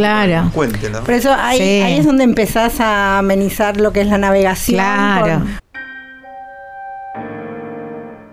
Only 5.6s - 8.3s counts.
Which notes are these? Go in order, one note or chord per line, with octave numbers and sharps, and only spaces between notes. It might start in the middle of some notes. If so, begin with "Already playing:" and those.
C4 G6 A#6 D7
C#5 G5
A#1 A2 D#3 A#3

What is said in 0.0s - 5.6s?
Claro. ¿no? Por eso ahí, Sí. ahí es donde empezás a amenizar lo que es la navegación, Claro.